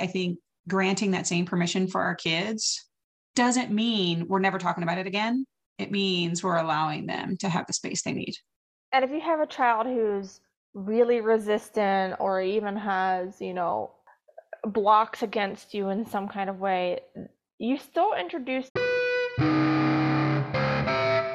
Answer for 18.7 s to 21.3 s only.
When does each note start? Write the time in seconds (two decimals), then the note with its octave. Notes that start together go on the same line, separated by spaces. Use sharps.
18.77 B4
19.38 C#3 D#4
20.54 C#2 C5
20.88 E5 A#5